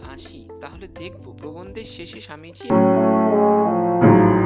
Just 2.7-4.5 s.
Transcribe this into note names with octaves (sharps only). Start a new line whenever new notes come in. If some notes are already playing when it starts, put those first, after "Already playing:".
Already playing: A2 F#3 C#4
A3
G#3
F3
A1 G#2 F#3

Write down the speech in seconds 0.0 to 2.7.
আসি, তাহলে দেখব প্রবন্ধের শেষে স্বামীজি